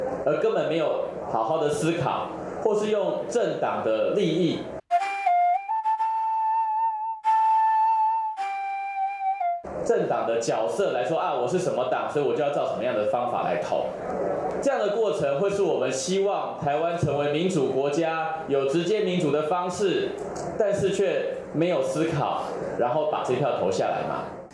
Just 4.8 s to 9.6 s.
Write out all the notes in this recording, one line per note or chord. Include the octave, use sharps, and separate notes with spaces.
F5
G5
F5
G5
A5
A5
A5
A5
G5
F5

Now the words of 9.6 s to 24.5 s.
政党的角色来说啊，我是什么党，所以我就要照什么样的方法来投。这样的过程会是我们希望台湾成为民主国家，有直接民主的方式，但是却没有思考，然后把这票投下来吗？